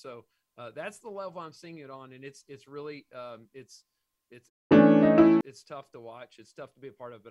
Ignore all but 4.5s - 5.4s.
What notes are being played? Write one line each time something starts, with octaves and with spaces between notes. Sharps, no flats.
E3 A3 C#4 D4
D#4
E4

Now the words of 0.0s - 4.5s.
so uh, that's the level I'm seeing it on, and it's it's really um, it's it's